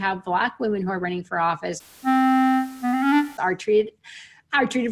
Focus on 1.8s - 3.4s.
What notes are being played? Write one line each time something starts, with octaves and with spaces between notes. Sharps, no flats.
C4
B3
C4
C#4
D4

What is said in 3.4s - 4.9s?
are treated are treated